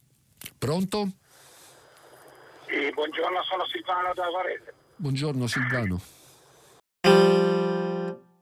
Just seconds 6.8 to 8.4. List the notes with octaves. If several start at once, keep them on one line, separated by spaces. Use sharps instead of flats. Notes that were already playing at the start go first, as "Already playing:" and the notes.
F3 G3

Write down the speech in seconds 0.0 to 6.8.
Pronto? Sì, buongiorno, sono Silvano da Varese. Buongiorno Silvano.